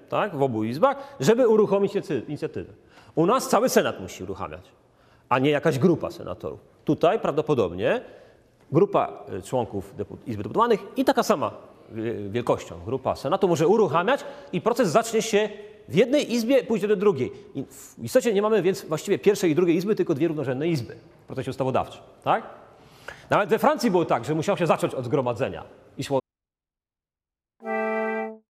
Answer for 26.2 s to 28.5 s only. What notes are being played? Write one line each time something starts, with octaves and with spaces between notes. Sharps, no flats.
A3 G4 E5 G5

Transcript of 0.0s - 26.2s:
tak, w obu izbach, żeby uruchomić inicjaty- inicjatywę. U nas cały Senat musi uruchamiać, a nie jakaś grupa senatorów. Tutaj prawdopodobnie grupa e, członków Izby Deputowanych i taka sama e, wielkością grupa Senatu może uruchamiać i proces zacznie się w jednej izbie, pójdzie do drugiej. I w istocie nie mamy więc właściwie pierwszej i drugiej izby, tylko dwie równorzędne izby w procesie ustawodawczym. Tak? Nawet we Francji było tak, że musiał się zacząć od zgromadzenia i szło